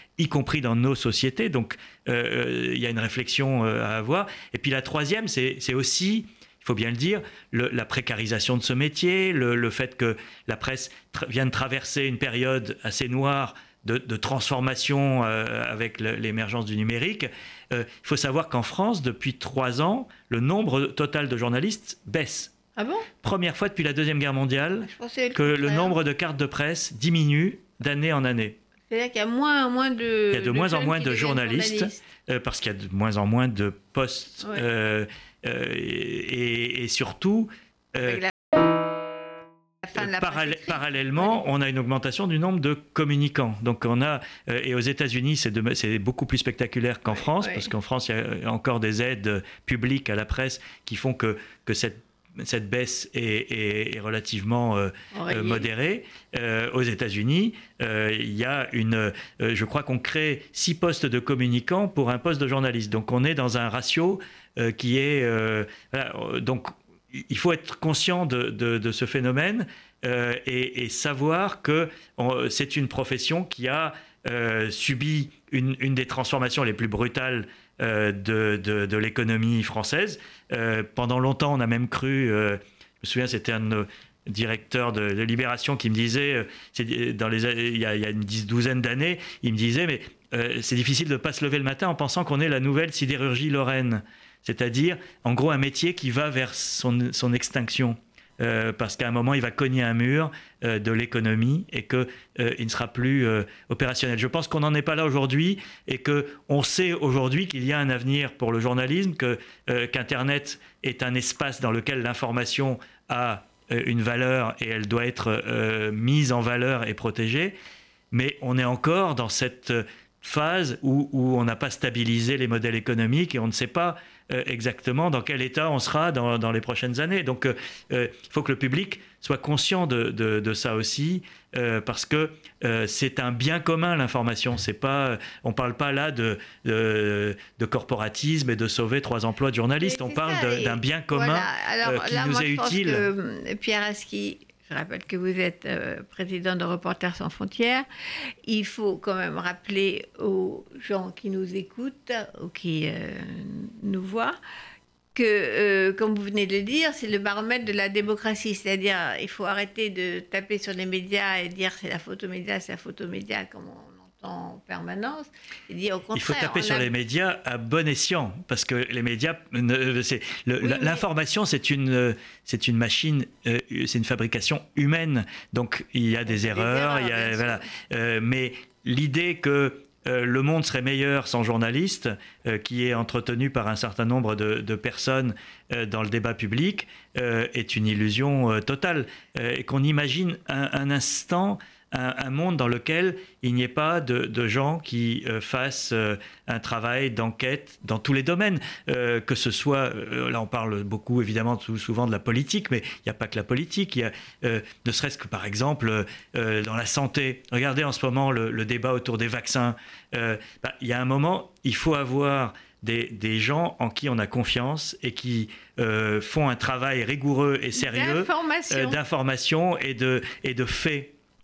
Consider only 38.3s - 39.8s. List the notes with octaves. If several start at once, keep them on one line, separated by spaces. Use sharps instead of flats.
E3 D#4